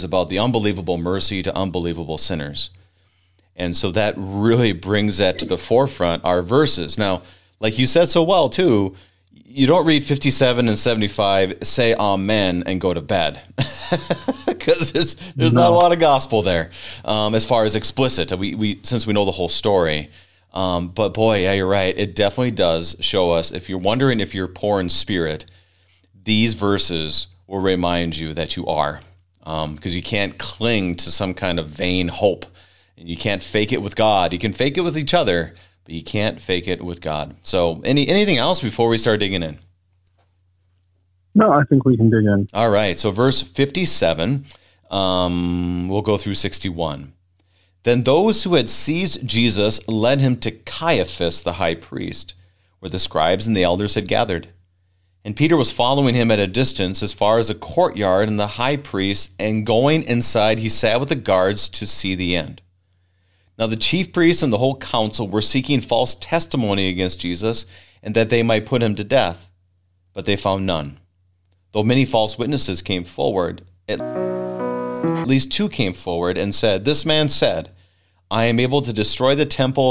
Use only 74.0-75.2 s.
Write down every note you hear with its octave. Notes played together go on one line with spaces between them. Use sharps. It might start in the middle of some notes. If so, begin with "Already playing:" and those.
Already playing: B2 D#4
F#3
B3
E3